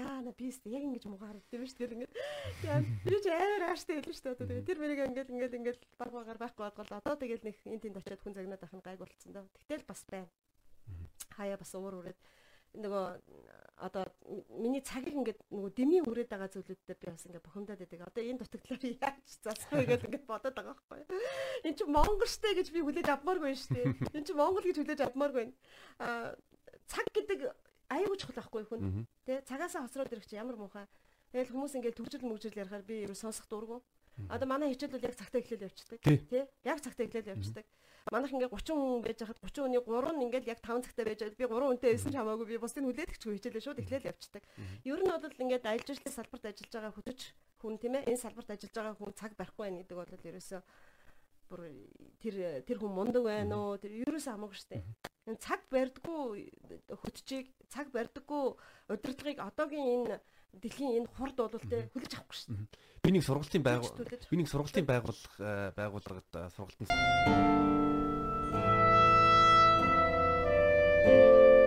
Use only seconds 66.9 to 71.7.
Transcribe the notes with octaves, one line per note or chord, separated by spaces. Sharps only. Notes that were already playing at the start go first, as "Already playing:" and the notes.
Already playing: E2 C3 G3 F5
D3 G3 A#3 D4 G4 E5
A2 E3 G3 E5
F2 E3 A#3 E5
E5
D5
A3 C4 F4 C5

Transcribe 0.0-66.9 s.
яа на бист яг ингэж муугаар өгдөг шүү дээ ингээд. Яа би ч амар ааштай хэлсэн шүү дээ тэр мэрийг ингээд ингээд ингээд баг багаар байхгүй бодгол одоо тэгэл нэг энэ тэнд очиод хүн загнаад ах нь гайг болцсон доо тэгтэл бас байна. Хаяа бас уур үрээд нөгөө одоо миний цагийг ингээд нөгөө дэмий хүрээд байгаа зүйлүүдтэй би бас ингээд бухимдаад байдаг. Одоо энэ дутагдлаар яаж засах вэ гэж ингээд бодоод байгаа байхгүй. Энд чинь Монгол штэ гэж би хүлээж авмааргүй штэ. Энд чинь Монгол гэж хүлээж авмааргүй. Аа цаг гэдэг аюул чухал байхгүй хүн. Тэ цагаасаа хоцроод ирэх чи ямар муухай. Тэгэл хүмүүс ингээд төгжил мөгжил ярихаар би ерөө сонсох дурггүй. Одоо манай хичээл бол яг цагтаа эхлээл явчихдаг. Тий? Яг цагтаа эхлээл явчихдаг. Манайх ингээ 30 хүн байж хахад 30 хүний 3 нь ингээл яг 5 цагтаа байж би 3 хүнтэй байсан ч хамаагүй би бусдыг хүлээдэгчгүй хичээлээ шууд эхлээл явчихдаг. Ер нь бол ингээд аялал жуулчлалын салбарт ажиллаж байгаа хөтөч хүн тийм ээ энэ салбарт ажиллаж байгаа хүн цаг барихгүй байх гэдэг бол ерөөсөө бүр тэр тэр хүн мундаг байна уу тэр ерөөсөө хамаагүй шүү дээ. Цаг барьдгүй хөтчийг цаг барьдаггүй удирдлагыг одоогийн энэ дэлхийн энэ хурд бол тэ хүлээж авахгүй шүү дээ. Би нэг сургалтын байгуул би нэг сургалтын байгууллага э, байгууллагад э, сургалтанд